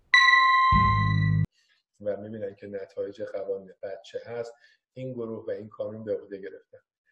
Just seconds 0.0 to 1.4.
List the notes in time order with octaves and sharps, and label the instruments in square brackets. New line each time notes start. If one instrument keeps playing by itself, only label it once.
[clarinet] C6 [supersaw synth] B6
[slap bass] G#1 D#3 G3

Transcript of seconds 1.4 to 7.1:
و می‌بینن که نتایج قوانین بچه هست این گروه و این کانون به عهده گرفتن.